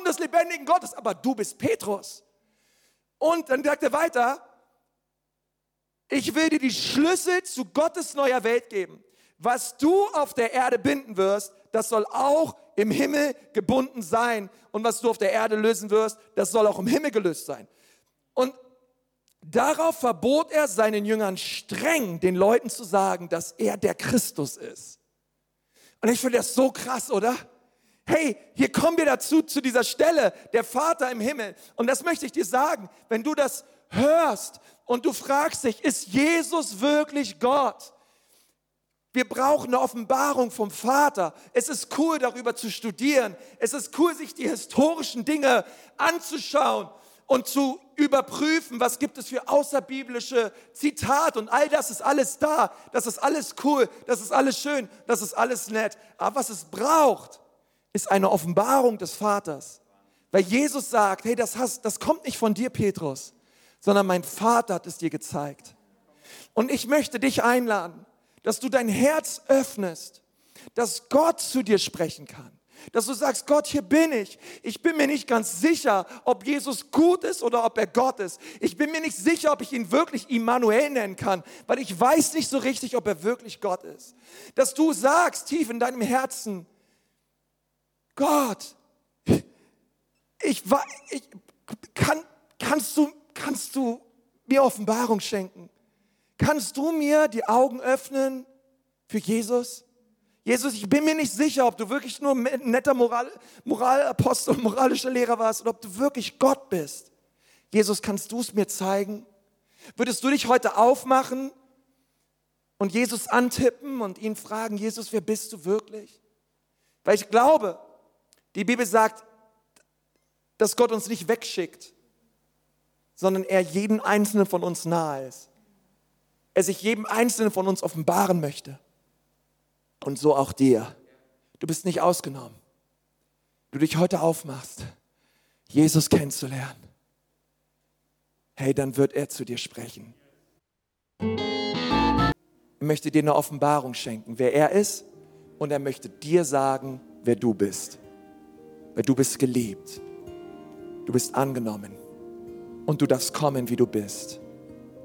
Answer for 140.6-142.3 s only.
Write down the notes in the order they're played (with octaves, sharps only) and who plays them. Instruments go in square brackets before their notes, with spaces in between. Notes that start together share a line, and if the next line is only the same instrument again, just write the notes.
[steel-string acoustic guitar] G2 A3
[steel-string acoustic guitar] C4 D#5 [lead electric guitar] G#4
[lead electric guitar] E3 B3
[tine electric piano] A#1 A#3 D6 [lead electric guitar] E3 E4 [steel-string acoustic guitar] C#4 [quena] A5
[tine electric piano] A#1 F5 A6 [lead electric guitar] D3 F3 [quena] E6